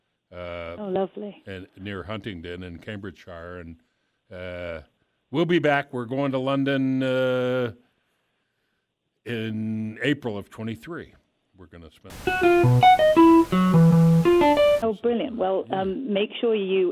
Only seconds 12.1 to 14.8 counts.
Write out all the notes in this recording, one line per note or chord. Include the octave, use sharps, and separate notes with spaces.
F#4
F4
B2
F#5
D#5
E4
F#3
E3
E3
F4
D4
D5